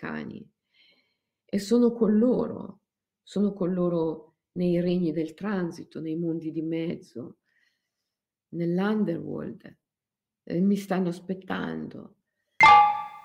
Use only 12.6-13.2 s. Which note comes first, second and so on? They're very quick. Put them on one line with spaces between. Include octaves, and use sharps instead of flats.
C7 A5 D6 G#5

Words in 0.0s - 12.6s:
cani e sono con loro, sono con loro nei regni del transito, nei mondi di mezzo, nell'underworld. E mi stanno aspettando